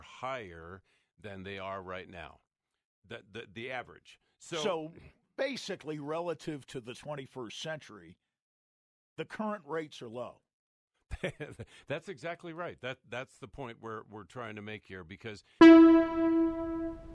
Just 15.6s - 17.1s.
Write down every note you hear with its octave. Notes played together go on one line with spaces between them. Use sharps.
E4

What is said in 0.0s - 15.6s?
higher than they are right now. The the, the average. So, so basically, relative to the 21st century, the current rates are low. that's exactly right. That that's the point we're we're trying to make here because